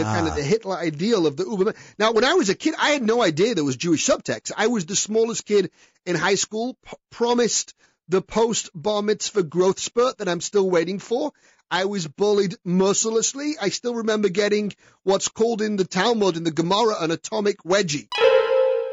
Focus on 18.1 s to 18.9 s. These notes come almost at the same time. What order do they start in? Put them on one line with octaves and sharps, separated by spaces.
B5 G#5 A4 A#4 C5